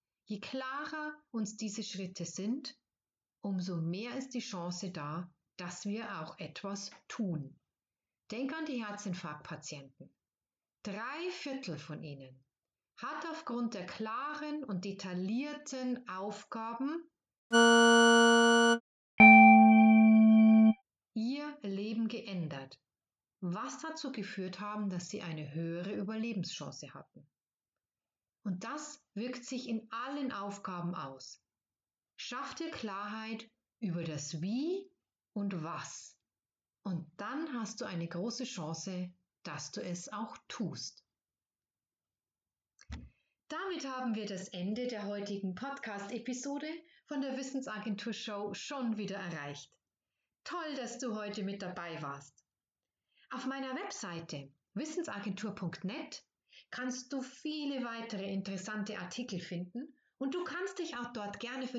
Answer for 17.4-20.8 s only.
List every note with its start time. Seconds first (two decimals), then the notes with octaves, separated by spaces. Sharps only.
17.53 A#3 F#6
19.20 A3 G5